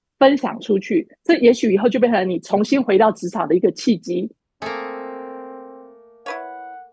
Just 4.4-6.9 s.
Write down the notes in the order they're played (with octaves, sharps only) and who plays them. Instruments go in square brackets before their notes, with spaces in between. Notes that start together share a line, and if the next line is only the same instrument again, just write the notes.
[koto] A3 A#3 [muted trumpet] C4 [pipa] G#4
[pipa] E4 B4 C#5 [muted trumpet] F#5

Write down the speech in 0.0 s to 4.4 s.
分享出去，这也许以后就变成你重新回到职场的一个契机。